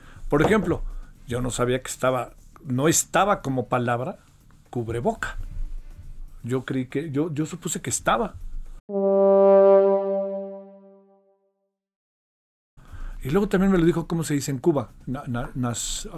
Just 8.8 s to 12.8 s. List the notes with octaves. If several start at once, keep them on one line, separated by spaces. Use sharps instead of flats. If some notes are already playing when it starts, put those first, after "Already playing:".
G3